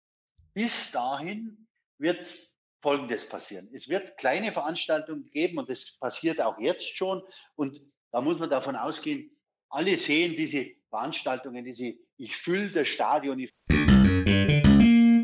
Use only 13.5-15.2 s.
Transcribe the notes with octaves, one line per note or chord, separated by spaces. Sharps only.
D2
C2
F#2
G2
D3
C#2
A#3